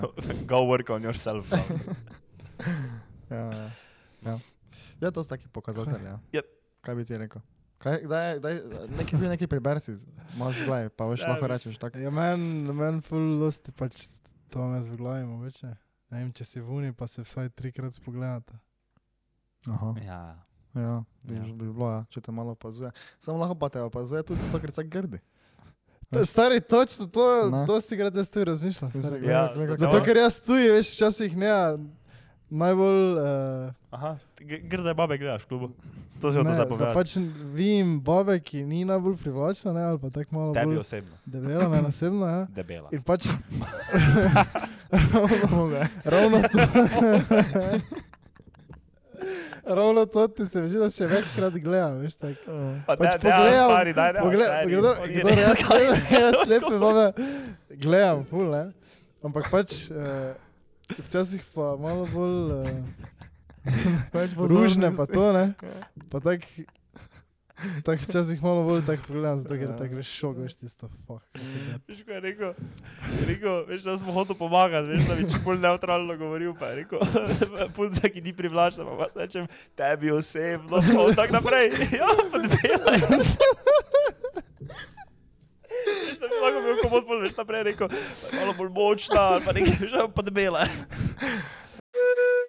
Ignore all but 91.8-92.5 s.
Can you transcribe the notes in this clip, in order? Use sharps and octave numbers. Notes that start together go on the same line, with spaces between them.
B4
B4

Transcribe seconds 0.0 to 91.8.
Go work on yourself. bro. Ja, ja. ja. ja, to so taki pokazatelji. Ja. Ja. Kaj bi ti rekel? Kaj, daj, daj, neki, neki preberi si, imaš gledaj, pa veš, Ja, lahko rečeš tako. Ja, meni men ful dosti pač to me z glavi mogoče. Ne vem, če si vuni, pa se vsaj trikrat spogledate. Aha. ja. Ja, Ja. bi bilo, ja, če te malo opazuje. Samo lahko pa te opazuje tudi zato, ker tako grdi. Stari, točno to, Ne. dosti krat jaz tu razmišljam. Stari. Ja, gledal, zato, ker jaz tu je, veš, včasih ne, najbolj... Uh, Aha, grde babe gledaš v klubu. To si zdaj da povedati. pač vidim babe, ki ni najbolj privlačna, ne, ali pa tako malo Tebi bolj osebno, debela, meni osebno, ja. debela. In pač ravno, ravno to. Ravno to ti se mi zdi, da se večkrat gleda, veš, tako. Pa Pač ne, pogledam- stari, daj, ne, Pogled, je kdor res jaz, slepe, jaz slepe babe gledam, ful, ne. Ampak pač uh, včasih pa malo bolj uh, Več ružne pa to, ne. Ja. Pa tak, tak včasih malo bolj tako pogledam, zato ker Ja. tako veš šok, veš tisto, fuck. Veš, ko je rekel, je rekel, veš, da smo hotel pomagati, veš, da bi čim bolj neutralno govoril, pa je rekel, punca, ki ni privlačna, pa vas rečem, tebi osebno, pa tako naprej. Ja, pa debela je. Veš, da bi lahko bil komod bolj, veš, naprej rekel, malo bolj močna, ali pa nekaj, že pa debela.